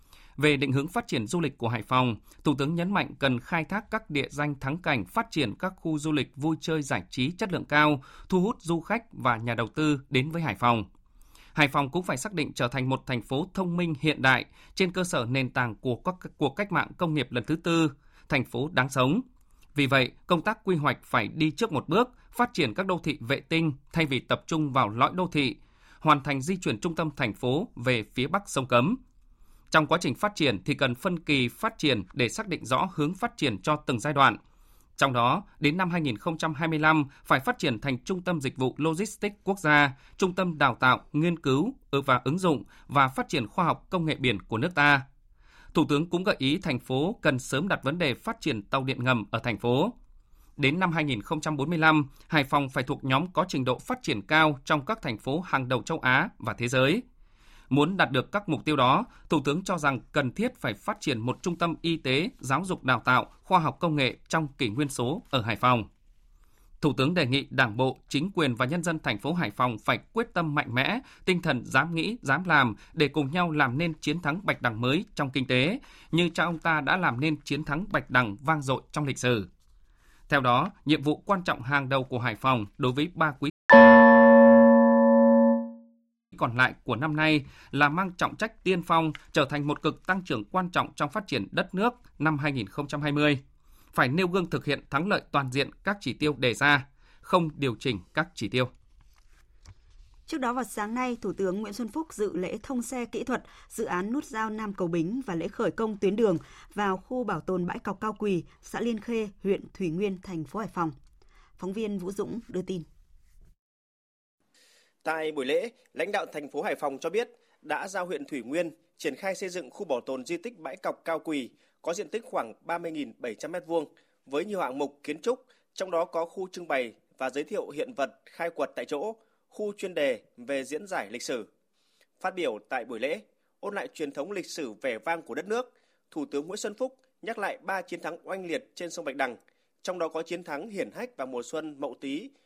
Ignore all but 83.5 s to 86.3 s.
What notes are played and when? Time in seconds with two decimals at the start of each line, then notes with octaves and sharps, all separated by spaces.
83.70 A#3 C#5 A5 B5 A6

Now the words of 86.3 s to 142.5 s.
còn lại của năm nay là mang trọng trách tiên phong trở thành một cực tăng trưởng quan trọng trong phát triển đất nước năm 2020. Phải nêu gương thực hiện thắng lợi toàn diện các chỉ tiêu đề ra, không điều chỉnh các chỉ tiêu. Trước đó vào sáng nay, Thủ tướng Nguyễn Xuân Phúc dự lễ thông xe kỹ thuật dự án nút giao Nam Cầu Bính và lễ khởi công tuyến đường vào khu bảo tồn bãi cọc Cao Quỳ, xã Liên Khê, huyện Thủy Nguyên, thành phố Hải Phòng. Phóng viên Vũ Dũng đưa tin. Tại buổi lễ, lãnh đạo thành phố Hải Phòng cho biết đã giao huyện Thủy Nguyên triển khai xây dựng khu bảo tồn di tích bãi cọc Cao Quỳ có diện tích khoảng 30.700 m2 với nhiều hạng mục kiến trúc, trong đó có khu trưng bày và giới thiệu hiện vật khai quật tại chỗ, khu chuyên đề về diễn giải lịch sử. Phát biểu tại buổi lễ, ôn lại truyền thống lịch sử vẻ vang của đất nước, Thủ tướng Nguyễn Xuân Phúc nhắc lại ba chiến thắng oanh liệt trên sông Bạch Đằng, trong đó có chiến thắng hiển hách vào mùa xuân Mậu Tý